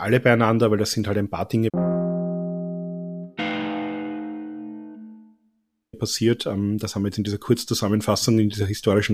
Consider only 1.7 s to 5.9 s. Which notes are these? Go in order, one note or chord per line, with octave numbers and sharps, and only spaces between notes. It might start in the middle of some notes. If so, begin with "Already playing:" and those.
F3 C4 G4 D#5
A3 D#4 B4 F5